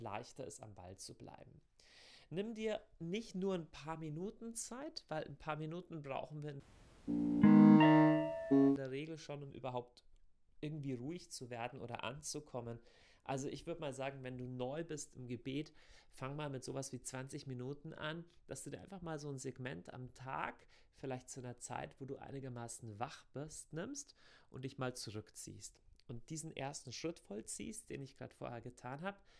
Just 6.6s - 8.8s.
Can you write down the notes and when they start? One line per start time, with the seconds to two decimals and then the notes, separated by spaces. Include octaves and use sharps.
7.07 A#1
7.43 D#3 G#3 B3
7.80 D5 E5 A#5
8.51 C#3